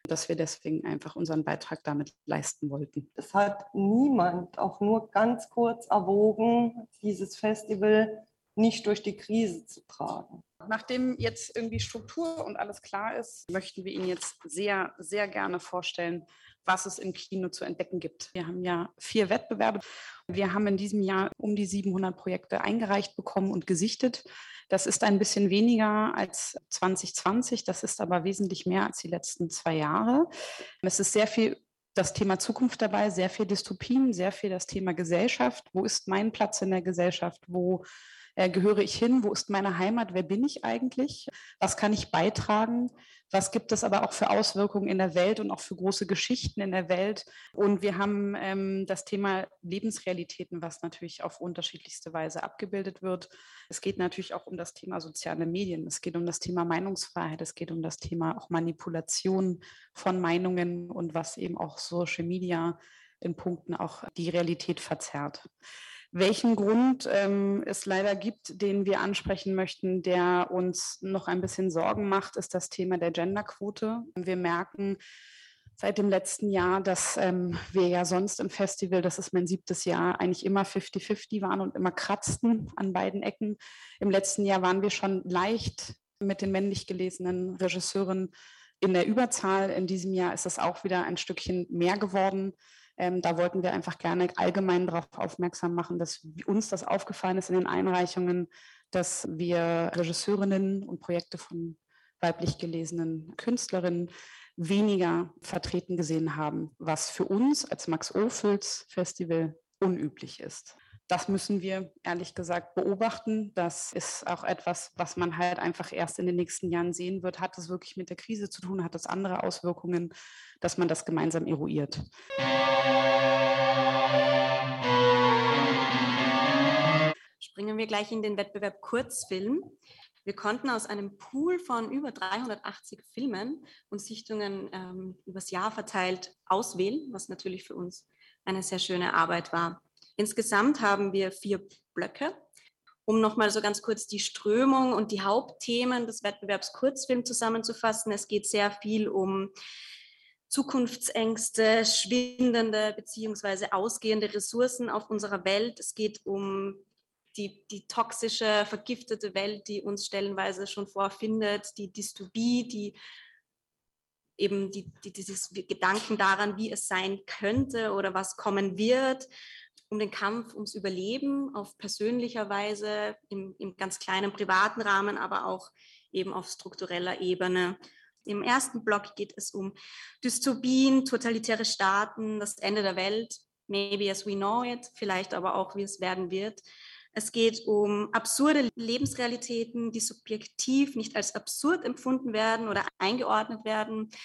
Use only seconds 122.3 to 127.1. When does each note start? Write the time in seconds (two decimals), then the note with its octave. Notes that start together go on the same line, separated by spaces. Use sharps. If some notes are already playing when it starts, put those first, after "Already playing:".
Already playing: C#5
122.39 C3
124.01 D5
124.82 B2 B4
125.23 A#4
125.52 C#3
125.63 C3
125.90 B2
126.04 C#5
126.17 C3
126.44 C#3 D#5
126.65 D3
126.85 D#3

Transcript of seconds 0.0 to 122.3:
dass wir deswegen einfach unseren Beitrag damit leisten wollten. Es hat niemand auch nur ganz kurz erwogen, dieses Festival nicht durch die Krise zu tragen. Nachdem jetzt irgendwie Struktur und alles klar ist, möchten wir Ihnen jetzt sehr, sehr gerne vorstellen, was es im Kino zu entdecken gibt. Wir haben ja vier Wettbewerbe. Wir haben in diesem Jahr um die 700 Projekte eingereicht bekommen und gesichtet. Das ist ein bisschen weniger als 2020. Das ist aber wesentlich mehr als die letzten zwei Jahre. Es ist sehr viel das Thema Zukunft dabei, sehr viel Dystopien, sehr viel das Thema Gesellschaft. Wo ist mein Platz in der Gesellschaft? Wo gehöre ich hin? Wo ist meine Heimat? Wer bin ich eigentlich? Was kann ich beitragen? Was gibt es aber auch für Auswirkungen in der Welt und auch für große Geschichten in der Welt? Und wir haben ähm, das Thema Lebensrealitäten, was natürlich auf unterschiedlichste Weise abgebildet wird. Es geht natürlich auch um das Thema soziale Medien. Es geht um das Thema Meinungsfreiheit. Es geht um das Thema auch Manipulation von Meinungen und was eben auch Social Media in Punkten auch die Realität verzerrt. Welchen Grund ähm, es leider gibt, den wir ansprechen möchten, der uns noch ein bisschen Sorgen macht, ist das Thema der Genderquote. Wir merken seit dem letzten Jahr, dass ähm, wir ja sonst im Festival, das ist mein siebtes Jahr, eigentlich immer 50-50 waren und immer kratzten an beiden Ecken. Im letzten Jahr waren wir schon leicht mit den männlich gelesenen Regisseuren in der Überzahl. In diesem Jahr ist es auch wieder ein Stückchen mehr geworden. Ähm, da wollten wir einfach gerne allgemein darauf aufmerksam machen, dass uns das aufgefallen ist in den Einreichungen, dass wir Regisseurinnen und Projekte von weiblich gelesenen Künstlerinnen weniger vertreten gesehen haben, was für uns als Max Ophüls Festival unüblich ist. Das müssen wir ehrlich gesagt beobachten. Das ist auch etwas, was man halt einfach erst in den nächsten Jahren sehen wird. Hat es wirklich mit der Krise zu tun? Hat es andere Auswirkungen, dass man das gemeinsam eruiert?